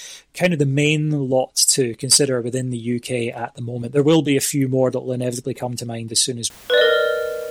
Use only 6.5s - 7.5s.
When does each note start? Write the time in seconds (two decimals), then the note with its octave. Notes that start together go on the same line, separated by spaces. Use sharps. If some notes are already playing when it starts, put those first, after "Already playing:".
6.70 B4
6.74 D5
6.77 D#5
6.81 A#4